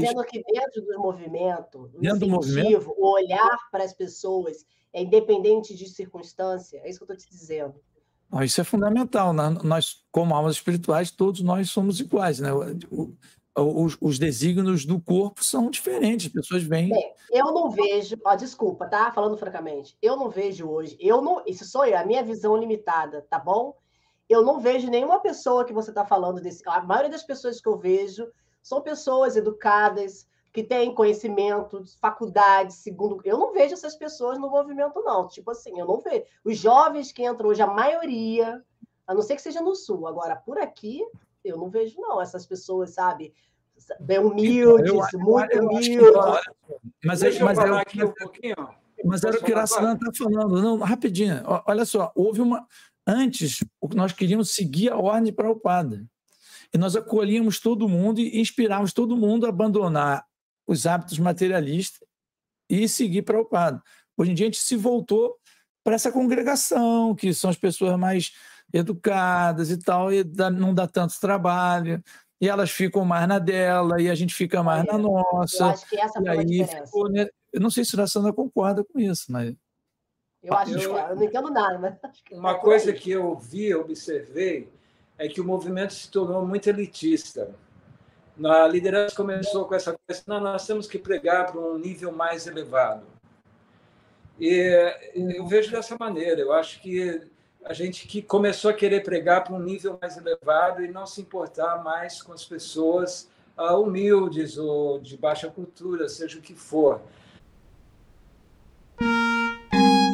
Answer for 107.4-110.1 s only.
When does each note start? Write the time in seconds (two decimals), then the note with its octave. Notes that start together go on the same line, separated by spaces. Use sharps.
109.01 A#3 A#4
109.73 G3 G#3 C4 A#4 G#5